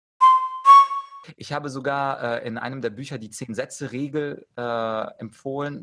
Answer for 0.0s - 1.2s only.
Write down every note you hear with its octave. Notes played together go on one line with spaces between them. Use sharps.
C6
C#6